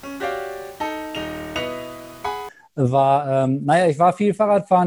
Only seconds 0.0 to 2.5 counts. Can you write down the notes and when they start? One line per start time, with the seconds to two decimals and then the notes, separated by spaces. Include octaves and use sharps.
0.03 C#4
0.20 F#4 G4 C#5 D5 F5 G5
0.80 D#4 A4
1.15 D#1 D#4 F7
1.56 B2 E4 B4 D#5 C#7 F7
2.24 G#4 F#5 G#5 B5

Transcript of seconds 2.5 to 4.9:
war, ähm, naja, ich war viel Fahrradfahren.